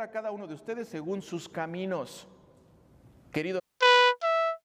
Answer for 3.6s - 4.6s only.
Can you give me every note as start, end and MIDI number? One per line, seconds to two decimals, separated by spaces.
3.82 4.10 71
4.23 4.52 76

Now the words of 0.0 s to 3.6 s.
a cada uno de ustedes según sus caminos. Querido